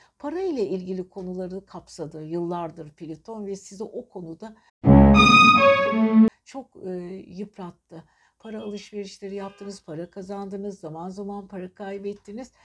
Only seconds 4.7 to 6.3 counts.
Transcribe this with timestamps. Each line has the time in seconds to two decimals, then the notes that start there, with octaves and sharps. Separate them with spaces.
4.85 C#2
5.17 D#6
5.59 C#5
5.89 A3